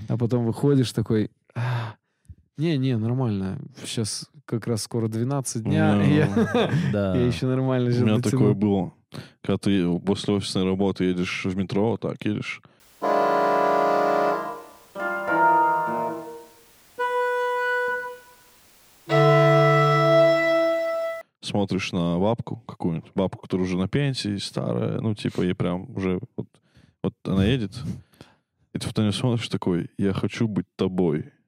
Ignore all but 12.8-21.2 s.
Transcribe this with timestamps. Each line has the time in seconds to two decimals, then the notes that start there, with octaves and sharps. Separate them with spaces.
13.03 D#3 F#3 G#3 D4 E4 F4
14.95 G3 F4
15.27 D#3 E3 F4 A#4
15.87 A#2
16.99 B4
19.10 D3 E4 E5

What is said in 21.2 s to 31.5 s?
смотришь на бабку какую-нибудь, бабку, которая уже на пенсии, старая, ну, типа, ей прям уже, вот, вот она едет, и ты нее смотришь такой, я хочу быть тобой.